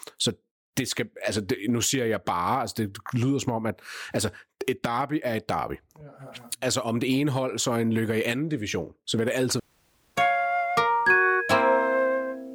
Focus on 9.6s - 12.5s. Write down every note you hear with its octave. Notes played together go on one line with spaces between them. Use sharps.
C#5 F5
A#4 D6
F#4 G#6 D#7
A#3 C4 E4 C5